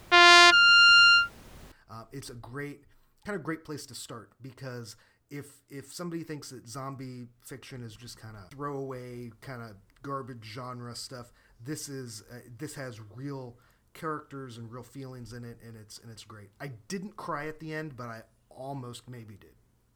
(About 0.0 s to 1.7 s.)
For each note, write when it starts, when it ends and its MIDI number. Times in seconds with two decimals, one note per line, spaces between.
0.13 0.52 65
0.52 1.23 89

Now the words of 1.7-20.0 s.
Uh, it's a great kind of great place to start because if if somebody thinks that zombie fiction is just kind of throwaway kind of garbage genre stuff, this is uh, this has real characters and real feelings in it, and it's and it's great. I didn't cry at the end, but I almost maybe did.